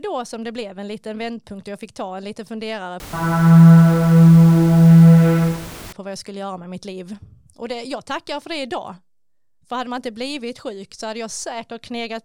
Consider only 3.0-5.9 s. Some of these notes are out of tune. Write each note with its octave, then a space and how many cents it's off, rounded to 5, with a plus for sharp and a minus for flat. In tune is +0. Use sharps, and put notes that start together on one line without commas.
E3 +5